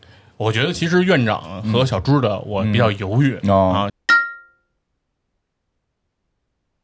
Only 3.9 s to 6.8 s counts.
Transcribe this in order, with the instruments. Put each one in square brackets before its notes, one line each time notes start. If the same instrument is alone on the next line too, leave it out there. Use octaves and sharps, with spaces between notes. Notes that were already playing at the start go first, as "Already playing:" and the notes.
[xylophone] F6 A#6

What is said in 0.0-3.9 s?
我觉得其实院长和小朱的我比较犹豫啊。